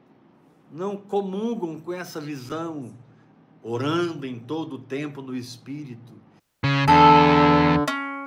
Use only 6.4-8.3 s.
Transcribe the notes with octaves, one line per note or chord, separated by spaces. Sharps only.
C#3
E2 D3 A4
C#4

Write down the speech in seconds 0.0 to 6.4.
não comungam com essa visão, orando em todo o tempo no espírito.